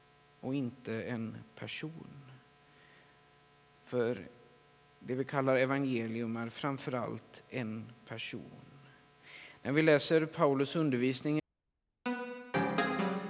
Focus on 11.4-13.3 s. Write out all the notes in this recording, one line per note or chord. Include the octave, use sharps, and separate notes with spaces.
B3
G#1 G#2 C#3 F3 G4
C4 G#4 F5 D#6 G#6 A#6
F#3 G3